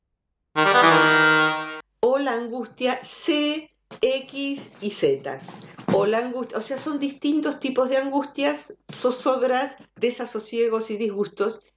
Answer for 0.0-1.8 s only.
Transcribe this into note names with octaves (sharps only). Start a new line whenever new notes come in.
D#3
G3
B3
E3
D#3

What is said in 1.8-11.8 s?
o la angustia C, X y Z. O la angustia, o sea, son distintos tipos de angustias, zozobras, desasosiegos y disgustos